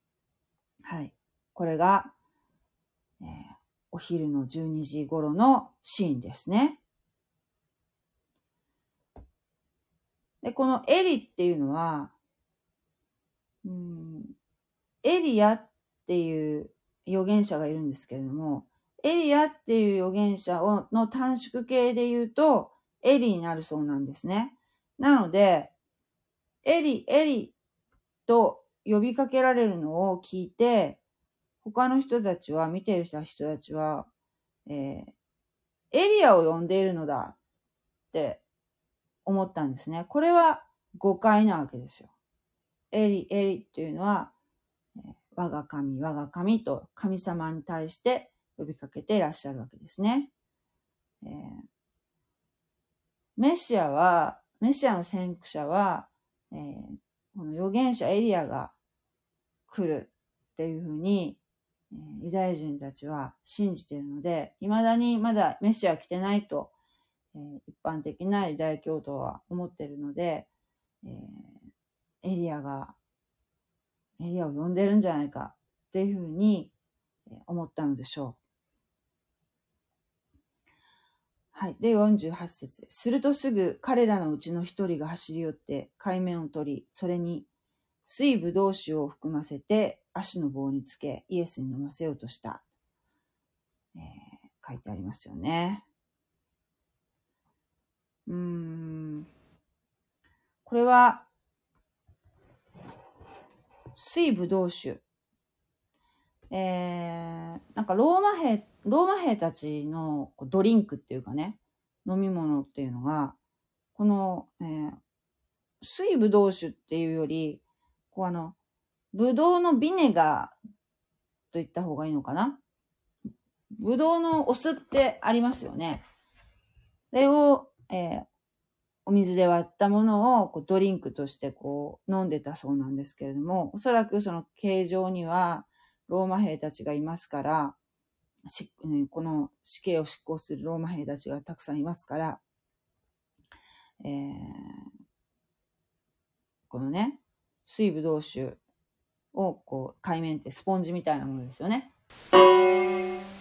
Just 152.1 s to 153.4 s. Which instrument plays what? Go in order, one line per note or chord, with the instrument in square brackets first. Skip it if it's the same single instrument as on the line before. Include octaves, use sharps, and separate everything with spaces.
[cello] G3 [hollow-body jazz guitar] F#4 [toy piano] C#5 B5 C#6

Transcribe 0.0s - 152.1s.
はい。これが、えー、お昼の12時頃のシーンですね。で、このエリっていうのは、うん、エリアっていう預言者がいるんですけれども、エリアっていう預言者をの短縮形で言うと、エリになるそうなんですね。なので、エリ、エリと呼びかけられるのを聞いて、他の人たちは、見ている人たちは、えー、エリアを呼んでいるのだって思ったんですね。これは誤解なわけですよ。エリ、エリっていうのは、我が神、我が神と神様に対して呼びかけていらっしゃるわけですね。えー、メシアは、メシアの先駆者は、えー、この預言者エリアが来るっていうふうに、えー、ユダヤ人たちは信じているので、未だにまだメシア来てないとえー、一般的なユダヤ教徒は思っているので、え、エリアが、エリアを呼んでるんじゃないかっていうふうに思ったのでしょう。はい。で、48節するとすぐ彼らのうちの一人が走り寄って海面を取り、それに 水ぶどう酒を含ませて足の棒につけ、イエスに飲ませようとした。えー、書いてありますよね。うーん。これは、水ぶどう酒。えー、なんかローマ兵、ローマ兵たちのドリンクっていうかね、飲み物っていうのが、この、えー、水ぶどう酒っていうより、こうあの、ぶどうのビネガーと言った方がいいのかな？ぶどうのお酢ってありますよね。それを、えー、お水で割ったものをこうドリンクとしてこう飲んでたそうなんですけれども、おそらくその形状にはローマ兵たちがいますから、この死刑を執行するローマ兵たちがたくさんいますから、えー、このね、水ぶどう酒をこう海面ってスポンジみたいなものですよね。